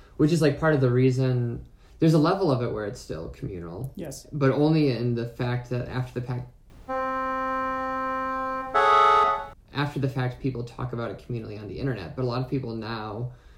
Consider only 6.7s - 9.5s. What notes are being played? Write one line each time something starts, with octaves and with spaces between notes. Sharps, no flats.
C4
G#4 A4 C#5 E5 F#5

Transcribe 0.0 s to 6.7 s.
which is like part of the reason there's a level of it where it's still communal yes, but only in the fact that after the fact